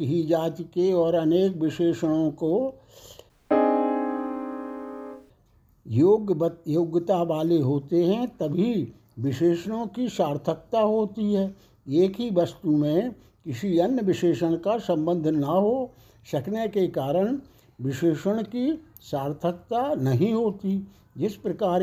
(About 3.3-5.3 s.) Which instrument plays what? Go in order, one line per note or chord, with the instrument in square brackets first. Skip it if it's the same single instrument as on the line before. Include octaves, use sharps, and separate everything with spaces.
[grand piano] C4 D4 D#4 G#4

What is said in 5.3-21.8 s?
योग योग्यता वाले होते हैं, तभी विशेषणों की सार्थकता होती है। एक ही वस्तु में किसी अन्य विशेषण का संबंध ना हो सकने के कारण विशेषण की सार्थकता नहीं होती। जिस प्रकार